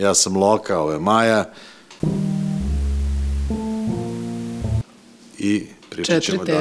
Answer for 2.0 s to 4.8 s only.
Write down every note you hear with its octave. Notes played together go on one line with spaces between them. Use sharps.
D#3 G3
C#2
A3
A#2 F3 A#3
D#2 A2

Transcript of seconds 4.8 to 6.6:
i pričat Četiri ćemo teme.